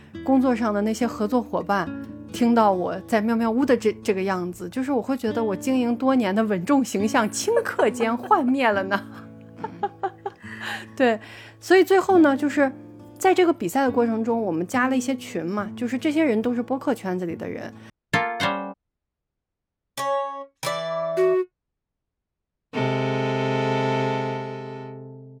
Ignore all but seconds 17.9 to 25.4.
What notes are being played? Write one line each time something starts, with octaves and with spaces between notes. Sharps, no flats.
A#3 F4 A4
G3 C#4 C5 F#5
C#4 C#5
E3 E4 D5
F#4
C3 G#3 A4